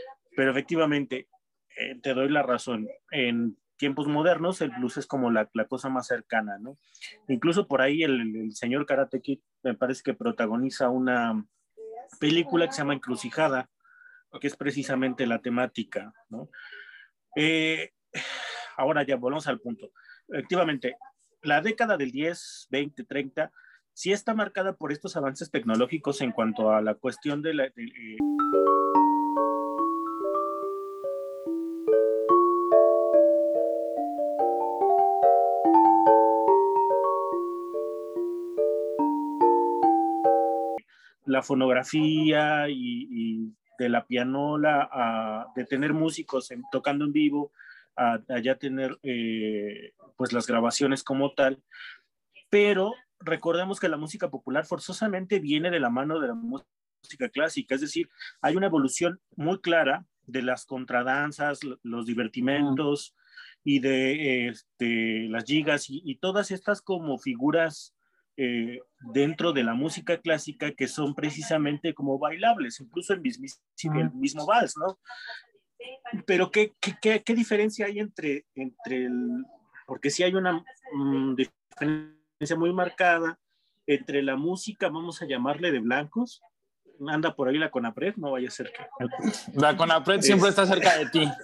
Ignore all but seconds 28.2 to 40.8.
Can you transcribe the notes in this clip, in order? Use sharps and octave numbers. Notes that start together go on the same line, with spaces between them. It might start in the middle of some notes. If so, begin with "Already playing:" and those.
Already playing: D4
E6
G4 A#4 C#5
C#6
D4 A#5
A4 C#5 C#6
E4 C#6
E6
G4 D5
D6
G4
C#5
E4
A4 C#5
F4 C#6
A4 D5 E5
E4 D5
A#4 C#5 E5
D4 F5
D5
F4 A#4 C#5 G5
A5
G4 G5
F5
G5
A#4 C#5 F5
E4 G5
A5
G5
A4 C#5 A5
G4 A#5
A#5
A#4 C#5
C#6
F4
A4 D5
F4
A4 D5
D4 A#5
F4 A#4 A5
E4 G5
A#4 C#5 G5